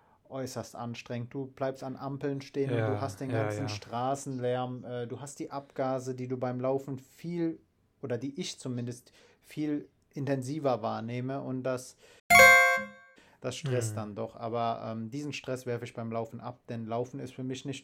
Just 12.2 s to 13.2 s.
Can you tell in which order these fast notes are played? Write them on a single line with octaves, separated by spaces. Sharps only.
F5 C#6 C5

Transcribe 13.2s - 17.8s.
das stresst mhm. dann doch. Aber ähm, diesen Stress werfe ich beim Laufen ab, denn Laufen ist für mich nicht